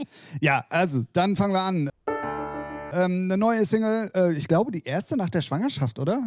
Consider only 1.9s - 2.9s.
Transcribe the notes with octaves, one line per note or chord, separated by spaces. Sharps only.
D4 A4
D2
D4
D4
D4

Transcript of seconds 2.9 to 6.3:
Ähm, eine neue Single, äh, ich glaube, die erste nach der Schwangerschaft, oder?